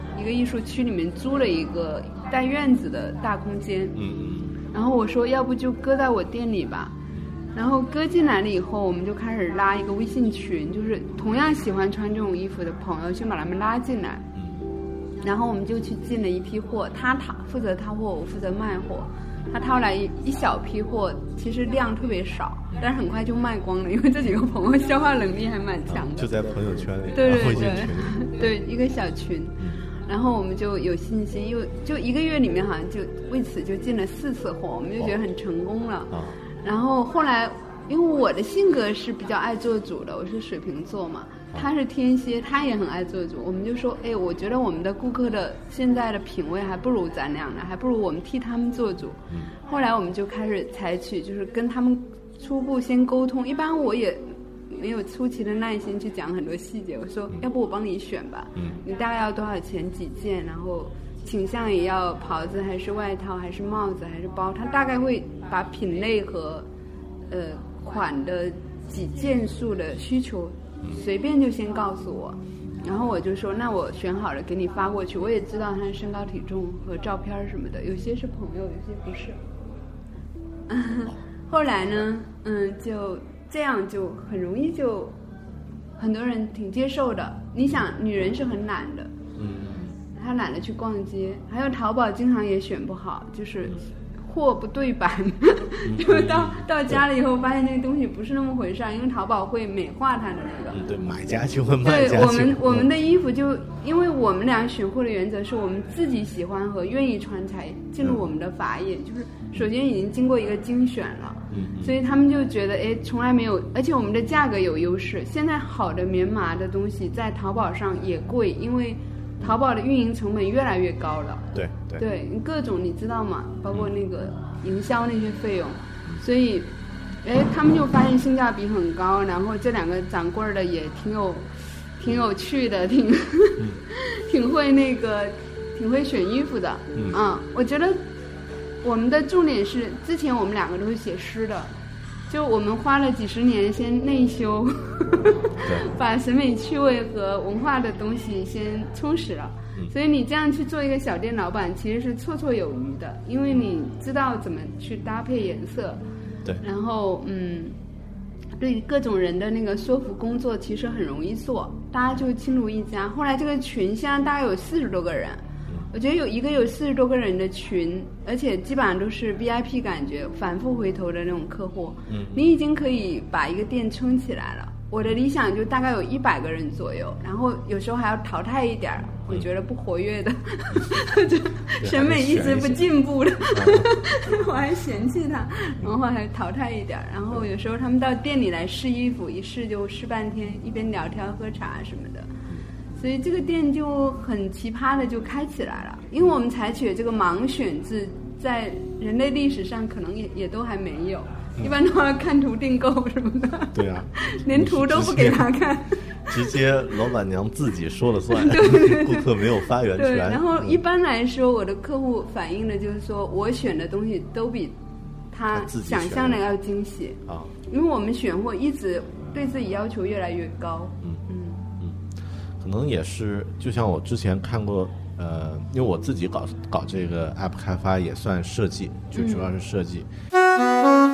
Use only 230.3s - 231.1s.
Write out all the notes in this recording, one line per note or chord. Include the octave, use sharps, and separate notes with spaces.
F#4
B3
C#4